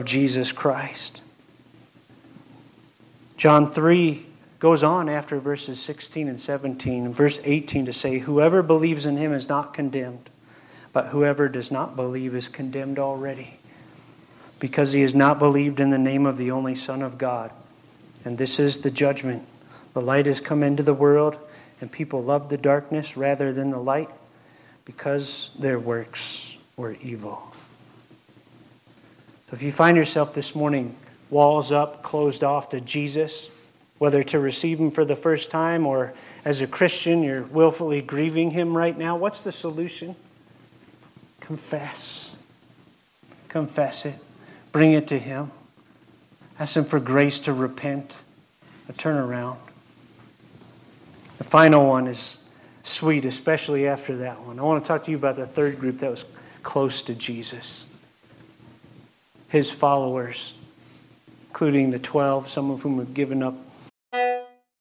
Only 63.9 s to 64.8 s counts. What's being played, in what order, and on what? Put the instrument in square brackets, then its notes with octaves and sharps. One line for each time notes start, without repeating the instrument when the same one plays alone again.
[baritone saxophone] B3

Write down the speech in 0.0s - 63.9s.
Jesus Christ. John 3 goes on after verses 16 and 17, and verse 18 to say, Whoever believes in him is not condemned, but whoever does not believe is condemned already, because he has not believed in the name of the only Son of God. And this is the judgment. The light has come into the world, and people love the darkness rather than the light because their works were evil. So if you find yourself this morning walls up, closed off to Jesus, whether to receive Him for the first time or as a Christian you're willfully grieving Him right now, what's the solution? Confess. Confess it. Bring it to Him. Ask Him for grace to repent, a turnaround. The final one is sweet, especially after that one. I want to talk to you about the third group that was close to Jesus. His followers, including the 12, some of whom have given up